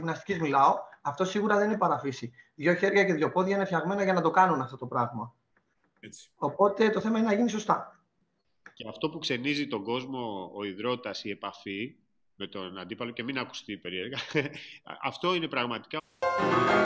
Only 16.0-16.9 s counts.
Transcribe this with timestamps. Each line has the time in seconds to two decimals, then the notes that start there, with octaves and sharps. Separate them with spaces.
16.22 C5 F5
16.38 B2 D#3 F3 G3
16.51 D#1 B2 E4 C#6 D#6
16.67 G#1 B3 F4 G4 D#5 F5